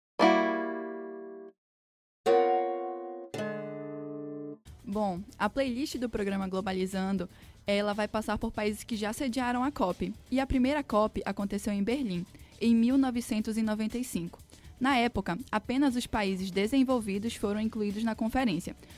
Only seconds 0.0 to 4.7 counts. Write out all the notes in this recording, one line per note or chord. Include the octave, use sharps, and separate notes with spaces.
G3 A#3 E4 F#4
B3 C4 F4 A#4 C#5 F#5
D3 G#3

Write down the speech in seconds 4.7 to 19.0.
Bom, a playlist do programa Globalizando, ela vai passar por países que já sediaram a COP. E a primeira COP aconteceu em Berlim, em 1995. Na época, apenas os países desenvolvidos foram incluídos na conferência.